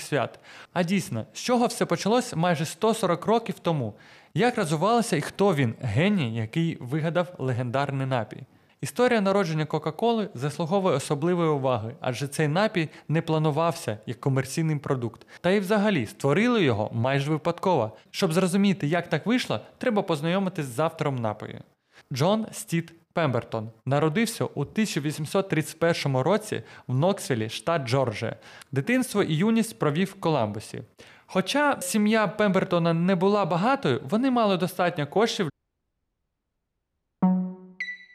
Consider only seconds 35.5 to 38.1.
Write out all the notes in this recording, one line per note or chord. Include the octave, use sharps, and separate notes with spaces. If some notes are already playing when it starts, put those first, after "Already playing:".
F#3
B6